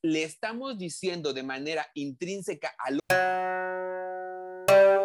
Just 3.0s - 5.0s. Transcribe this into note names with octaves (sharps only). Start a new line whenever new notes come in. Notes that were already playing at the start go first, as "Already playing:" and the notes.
F#3
G3